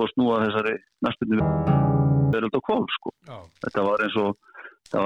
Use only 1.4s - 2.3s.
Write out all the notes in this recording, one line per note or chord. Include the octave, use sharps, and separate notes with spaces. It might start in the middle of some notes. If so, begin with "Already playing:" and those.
Already playing: E2 D#3 G3 B3 E4
C#3 E3 G3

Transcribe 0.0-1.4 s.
að snúa þessari næstunni